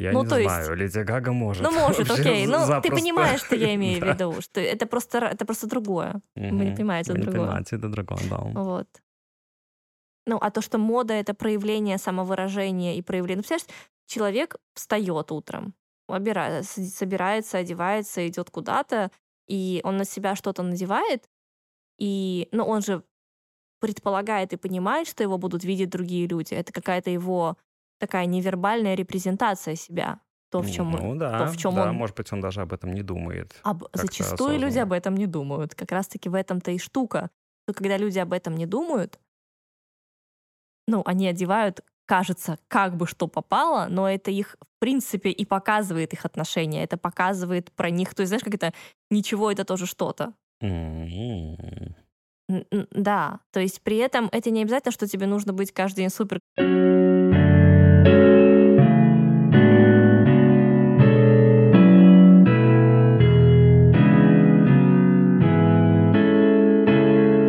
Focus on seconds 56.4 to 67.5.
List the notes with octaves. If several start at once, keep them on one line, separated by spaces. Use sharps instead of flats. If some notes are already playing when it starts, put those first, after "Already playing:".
F#3 C#4 F#4 C#5
F#2 D3 A3 D4
G#3 C#4 F#4 A4 C#5
C#3 E3 A3
A2 G#3 B3 D4 F#4
C#3 G#3 B3 D4 F#4
B2 G#3 D4 A4 C#5
F#3 C#4 E4 B4 D5
B2 A3 E4 B4
E2 B2 G#4
C#3 E3 G#3 B3 D4
C#3 F#3 B3
G#2 E3 B3 E4 G#4
G#3 C#4 E4 A4
C#3 G#3 C#4 E4 A4